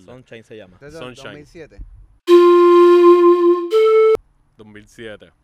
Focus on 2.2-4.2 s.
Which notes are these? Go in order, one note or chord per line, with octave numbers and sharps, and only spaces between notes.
F4
A4